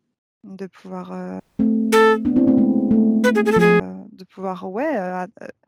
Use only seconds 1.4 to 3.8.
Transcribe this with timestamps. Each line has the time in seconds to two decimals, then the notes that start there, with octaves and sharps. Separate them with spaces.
1.59 A3 C4
1.92 A4
2.25 B3 D4
2.36 C4 E4
2.47 A3 C4
2.58 G#3 B3
2.91 A3
3.24 B4
3.35 G#4
3.46 G#4
3.52 A4
3.56 F3
3.60 G#4